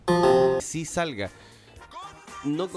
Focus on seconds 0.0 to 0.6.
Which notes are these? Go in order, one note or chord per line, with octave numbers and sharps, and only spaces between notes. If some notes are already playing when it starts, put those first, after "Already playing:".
F3
C3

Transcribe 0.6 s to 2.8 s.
sí salga. No,